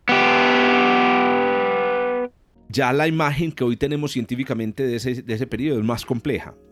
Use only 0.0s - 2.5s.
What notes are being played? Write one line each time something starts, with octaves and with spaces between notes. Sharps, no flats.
B3 G4